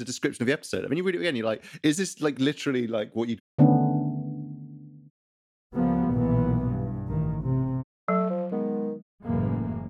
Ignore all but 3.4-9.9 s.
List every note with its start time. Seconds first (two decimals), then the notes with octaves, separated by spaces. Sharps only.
3.59 D3 D#3 A3 B3 C#4 D4
5.74 C#2 F3 G3 A#3 B3
6.11 B1 A#2 D#3 E3 B3
6.67 G2
7.06 A1 D#3
7.43 C3
8.08 F#3 A3
8.30 F3
8.52 D#3 G#3 B3
9.23 F#1 F#2 A2 E3 G#3 A#3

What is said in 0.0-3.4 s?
a description of the episode. I mean, you read it again, you're like, is this like literally like what you'd